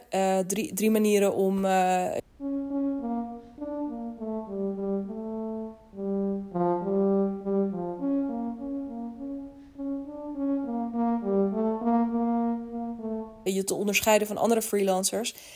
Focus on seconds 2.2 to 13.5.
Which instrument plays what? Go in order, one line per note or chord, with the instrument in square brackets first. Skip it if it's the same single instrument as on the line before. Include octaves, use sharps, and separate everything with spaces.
[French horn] C#4
C#4
A#3
D4
A#3
A3
G3
G3
A3
G3
F3
G3
G3
F3
C#4
A#3
C#4
A#3
C#4
C#4
D4
C#4
A#3
A#3
G3
A3
A#3
A#3
A#3
A3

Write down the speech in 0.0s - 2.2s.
uh, drie, drie manieren om uh,